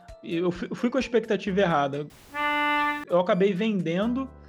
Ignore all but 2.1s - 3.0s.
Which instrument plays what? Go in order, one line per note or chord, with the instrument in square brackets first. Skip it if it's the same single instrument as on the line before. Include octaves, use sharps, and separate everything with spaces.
[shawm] D4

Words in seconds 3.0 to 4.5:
Eu acabei vendendo